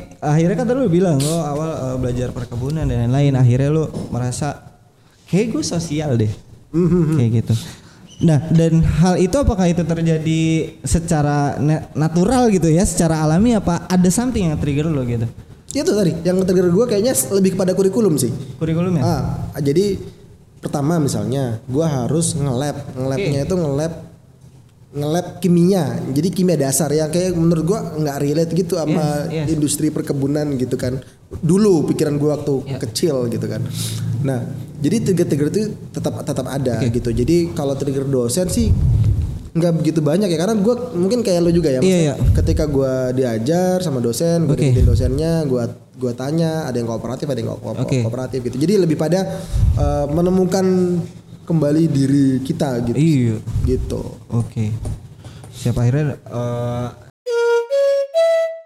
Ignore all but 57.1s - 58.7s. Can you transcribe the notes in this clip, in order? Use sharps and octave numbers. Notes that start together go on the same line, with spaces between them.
B4
A#4
C#5
E5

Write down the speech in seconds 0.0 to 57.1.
akhirnya kan tadi lu bilang lo awal eh, belajar perkebunan dan lain-lain. Akhirnya lu merasa kayak gue sosial deh. Kayak gitu. Nah dan hal itu apakah itu terjadi secara na- natural gitu ya, secara alami apa ada something yang trigger lo gitu? itu tadi yang trigger gue kayaknya lebih kepada kurikulum sih Kurikulumnya? ah jadi pertama misalnya gue harus nge-lab. Nge-labnya itu nge-lab nge-lab kimia. Jadi kimia dasar yang kayak menurut gue nggak relate gitu sama Yes, yes. industri perkebunan gitu kan. Dulu pikiran gue waktu Yeah. kecil gitu kan. Nah jadi trigger-trigger itu tetap tetap ada Oke. gitu. Jadi kalau trigger dosen sih nggak begitu banyak ya. Karena gue mungkin kayak lo juga ya Iya, maksudnya ketika gue diajar sama dosen gue diikutin dosennya gue gua tanya ada yang kooperatif ada yang nggak ko- Oke. kooperatif gitu jadi lebih pada eh, menemukan kembali diri kita gitu Iya. gitu Oke. Siapa akhirnya eh,